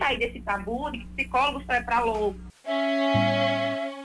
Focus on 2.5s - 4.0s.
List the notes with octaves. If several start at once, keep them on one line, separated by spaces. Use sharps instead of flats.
C#4 E5
A2 G3 B3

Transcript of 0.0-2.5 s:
sair desse tabu de que psicólogos só é para louco.